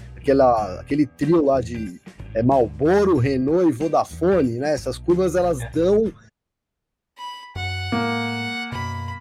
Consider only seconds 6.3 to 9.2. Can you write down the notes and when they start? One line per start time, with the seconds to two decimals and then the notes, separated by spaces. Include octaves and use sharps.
7.18 B5
7.56 F#2 F#5
7.92 A2 G#3 A#3
8.72 F#2 B2 B5